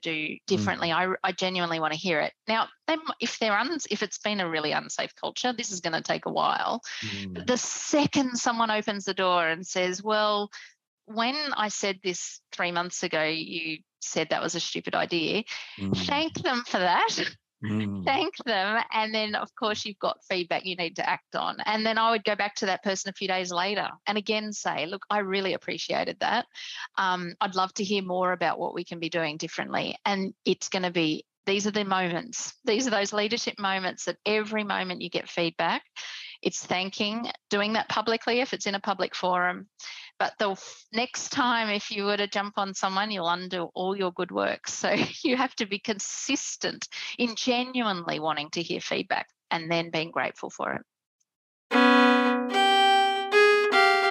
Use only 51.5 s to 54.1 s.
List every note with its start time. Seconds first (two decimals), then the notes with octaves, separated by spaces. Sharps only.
51.71 B3 C#4
52.50 G4 G5
53.31 G#4
53.71 G4 F5